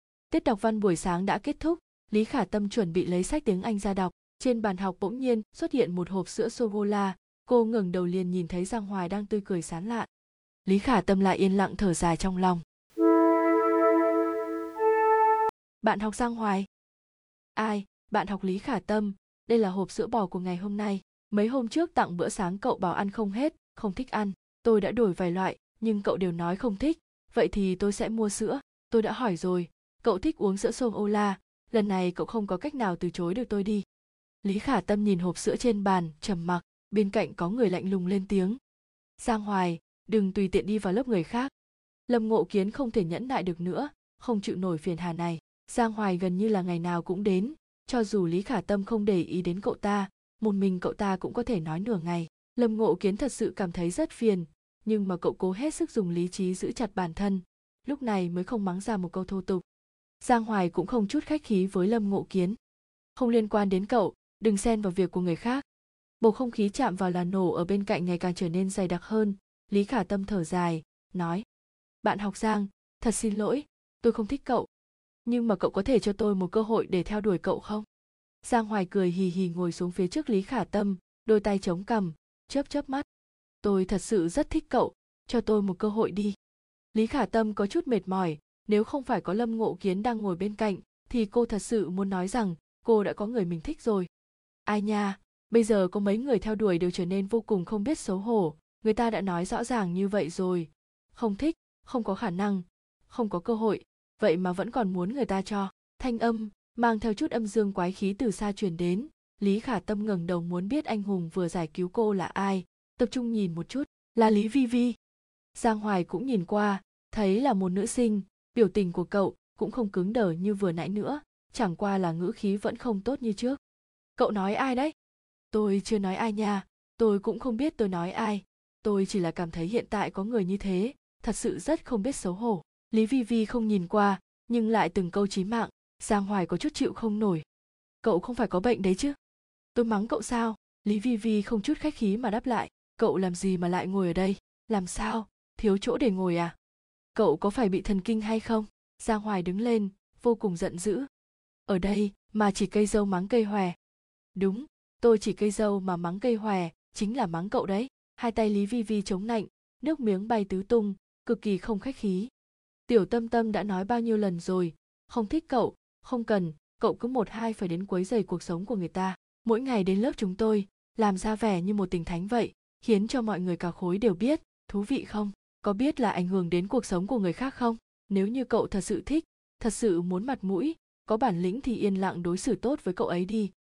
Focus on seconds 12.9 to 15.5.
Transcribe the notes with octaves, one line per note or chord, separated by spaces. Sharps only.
E4 A4
A4 A5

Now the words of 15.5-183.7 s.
Bạn học Giang Hoài? Ai, bạn học Lý Khả Tâm, đây là hộp sữa bò của ngày hôm nay. Mấy hôm trước tặng bữa sáng cậu bảo ăn không hết không thích ăn. Tôi đã đổi vài loại nhưng cậu đều nói không thích. Vậy thì tôi sẽ mua sữa. Tôi đã hỏi rồi cậu thích uống sữa sô ô la, lần này cậu không có cách nào từ chối được tôi đi. Lý khả tâm nhìn hộp sữa trên bàn, trầm mặc, bên cạnh có người lạnh lùng lên tiếng. Giang hoài, đừng tùy tiện đi vào lớp người khác. Lâm ngộ kiến không thể nhẫn nại được nữa, không chịu nổi phiền hà này. Giang hoài gần như là ngày nào cũng đến. Cho dù lý khả tâm không để ý đến cậu ta, một mình cậu ta cũng có thể nói nửa ngày. Lâm ngộ kiến thật sự cảm thấy rất phiền, nhưng mà cậu cố hết sức dùng lý trí giữ chặt bản thân. Lúc này mới không mắng ra một câu thô tục giang hoài cũng không chút khách khí với lâm ngộ kiến. Không liên quan đến cậu, đừng xen vào việc của người khác. Bầu không khí chạm vào là nổ ở bên cạnh ngày càng trở nên dày đặc hơn, lý khả tâm thở dài, nói, bạn học giang, thật xin lỗi, tôi không thích cậu. Nhưng mà cậu có thể cho tôi một cơ hội để theo đuổi cậu không? Giang hoài cười hì hì ngồi xuống phía trước lý khả tâm, đôi tay chống cằm, chớp chớp mắt. Tôi thật sự rất thích cậu, cho tôi một cơ hội đi. Lý khả tâm có chút mệt mỏi nếu không phải có lâm ngộ kiến đang ngồi bên cạnh, thì cô thật sự muốn nói rằng cô đã có người mình thích rồi. Ai nha, bây giờ có mấy người theo đuổi đều trở nên vô cùng không biết xấu hổ. Người ta đã nói rõ ràng như vậy rồi. Không thích, không có khả năng, không có cơ hội. Vậy mà vẫn còn muốn người ta cho thanh âm, mang theo chút âm dương quái khí từ xa truyền đến. Lý khả tâm ngẩng đầu muốn biết anh hùng vừa giải cứu cô là ai. Tập trung nhìn một chút, là lý vi vi. Giang hoài cũng nhìn qua, thấy là một nữ sinh biểu tình của cậu cũng không cứng đờ như vừa nãy nữa, chẳng qua là ngữ khí vẫn không tốt như trước. Cậu nói ai đấy? Tôi chưa nói ai nha, tôi cũng không biết tôi nói ai. Tôi chỉ là cảm thấy hiện tại có người như thế, thật sự rất không biết xấu hổ. Lý vi vi không nhìn qua, nhưng lại từng câu chí mạng, giang hoài có chút chịu không nổi. Cậu không phải có bệnh đấy chứ? Tôi mắng cậu sao? Lý vi vi không chút khách khí mà đáp lại, cậu làm gì mà lại ngồi ở đây? Làm sao? Thiếu chỗ để ngồi à? Cậu có phải bị thần kinh hay không? Giang hoài đứng lên, vô cùng giận dữ. Ở đây, mà chỉ cây dâu mắng cây hòe. Đúng, tôi chỉ cây dâu mà mắng cây hòe, chính là mắng cậu đấy. Hai tay lý vi vi chống nạnh, nước miếng bay tứ tung, cực kỳ không khách khí. Tiểu tâm tâm đã nói bao nhiêu lần rồi, không thích cậu, không cần, cậu cứ một hai phải đến quấy rầy cuộc sống của người ta. Mỗi ngày đến lớp chúng tôi, làm ra vẻ như một tình thánh vậy, khiến cho mọi người cả khối đều biết, thú vị không? Có biết là ảnh hưởng đến cuộc sống của người khác không? Nếu như cậu thật sự thích, thật sự muốn mặt mũi, có bản lĩnh thì yên lặng đối xử tốt với cậu ấy đi.